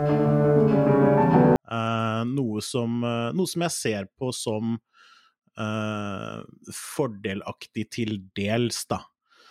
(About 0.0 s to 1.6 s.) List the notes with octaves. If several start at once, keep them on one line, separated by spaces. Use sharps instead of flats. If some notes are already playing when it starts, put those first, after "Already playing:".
Already playing: D3
A3 D4
D3
A3 D4
C#3
G3 C#4
C#3
G3 C#4
E2 A5
D3 F#3 B3 G5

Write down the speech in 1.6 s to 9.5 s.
Uh, noe, som, eh, noe som jeg ser på som fordelaktig til dels, da.